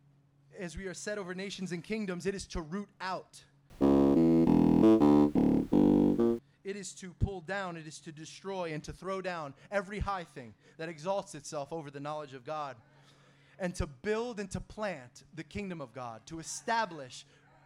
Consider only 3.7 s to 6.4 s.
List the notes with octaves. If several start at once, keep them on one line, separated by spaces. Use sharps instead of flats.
C#2
E2
E1
A2
D2
D1
G1
A#2